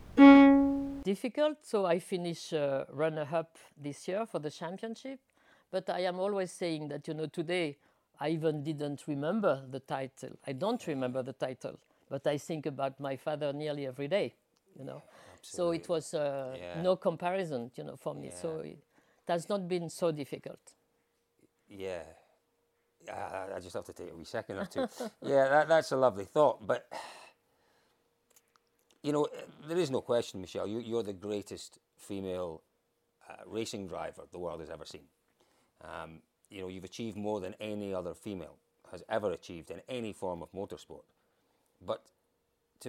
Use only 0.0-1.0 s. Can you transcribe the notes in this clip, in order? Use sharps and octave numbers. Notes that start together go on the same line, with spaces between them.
C#4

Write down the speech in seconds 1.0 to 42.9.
difficult. So I finished uh, runner-up this year for the championship. But I am always saying that you know today I even didn't remember the title. I don't remember the title, but I think about my father nearly every day. You know, so it was uh, Yeah. no comparison. You know, for me. So it has not been so difficult. Yeah. Yeah, I- just have to take a wee second or two. yeah, that, that's a lovely thought. But, you know, there is no question, Michelle, you, you're the greatest female uh, racing driver the world has ever seen. Um, you know, you've achieved more than any other female has ever achieved in any form of motorsport. But to